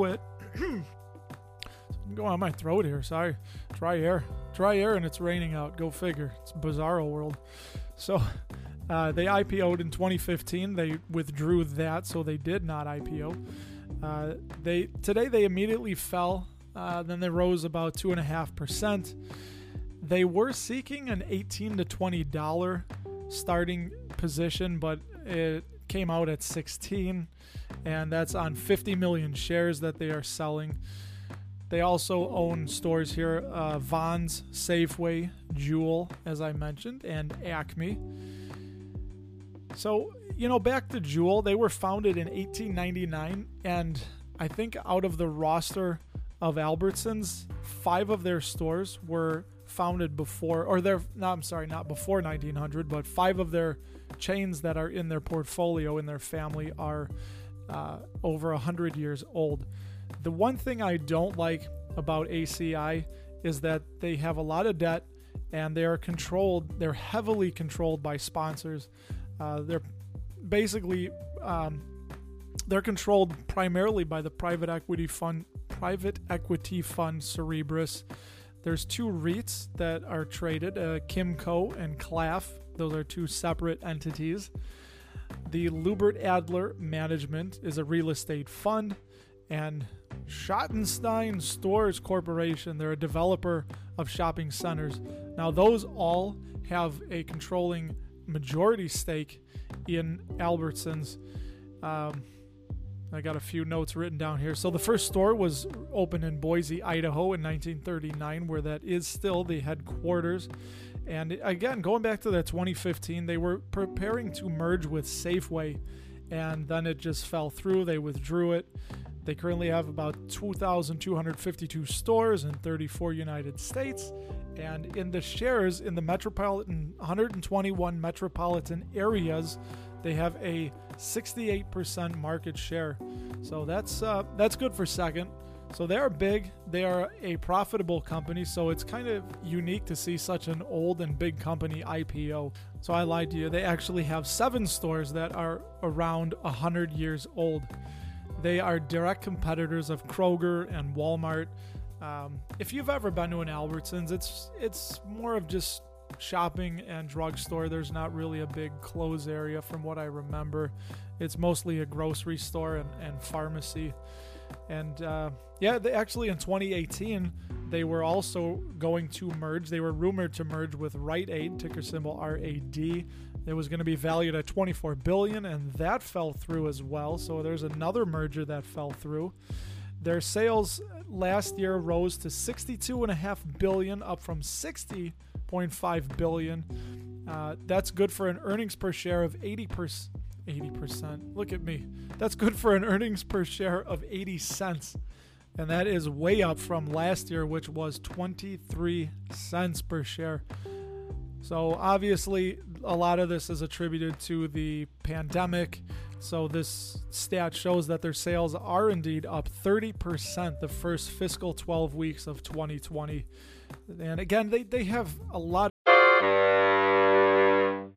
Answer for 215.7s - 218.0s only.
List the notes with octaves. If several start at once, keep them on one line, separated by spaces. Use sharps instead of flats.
F4 F#4 G#4 C5 D5 F5
G2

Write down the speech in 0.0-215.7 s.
it. Go on my throat here. Sorry, dry air dry air and it's raining out. Go figure. It's bizarro world. So uh, they IPO'd in 2015. They withdrew that, so they did not IPO. Uh, they today they immediately fell. Uh, then they rose about two and a half percent. They were seeking an 18 to 20 dollar starting position, but it came out at 16, and that's on 50 million shares that they are selling. They also own stores here uh, Vons, Safeway, Jewel, as I mentioned, and Acme. So, you know, back to Jewel, they were founded in 1899, and I think out of the roster of Albertsons, five of their stores were founded before, or they're, no, I'm sorry, not before 1900, but five of their chains that are in their portfolio in their family are uh, over 100 years old. The one thing I don't like about ACI is that they have a lot of debt and they are controlled, they're heavily controlled by sponsors. Uh, they're basically um, they're controlled primarily by the private equity fund private equity fund Cerberus. There's two REITs that are traded, uh, Kimco and Klaff. Those are two separate entities. The Lubert Adler Management is a real estate fund, and Schottenstein Stores Corporation. They're a developer of shopping centers. Now, those all have a controlling majority stake in Albertsons. Um, I got a few notes written down here. So the first store was opened in Boise, Idaho in 1939, where that is still the headquarters. And again, going back to that 2015, they were preparing to merge with Safeway, and then it just fell through. They withdrew it. They currently have about 2,252 stores in 34 United States. And in the shares in the metropolitan 121 metropolitan areas, they have a 68% market share. So that's uh, that's good for second. So they are big. They are a profitable company. So it's kind of unique to see such an old and big company IPO. So I lied to you. They actually have seven stores that are around 100 years old. They are direct competitors of Kroger and Walmart. Um, if you've ever been to an Albertsons, it's it's more of just shopping and drugstore. There's not really a big clothes area from what I remember. It's mostly a grocery store and, and pharmacy. And uh, yeah, they actually in 2018 they were also going to merge. They were rumored to merge with Rite Aid, ticker symbol RAD. It was going to be valued at 24 billion, and that fell through as well. So there's another merger that fell through. Their sales last year rose to 62.5 billion, up from 60.5 billion. Uh, that's good for an earnings per share of 80 percent. 80%. Look at me. That's good for an earnings per share of 80 cents. and that is way up from last year, which was 23 cents per share. So, obviously, a lot of this is attributed to the pandemic. So, this stat shows that their sales are indeed up 30% the first fiscal 12 weeks of 2020. And again, they, they have a lot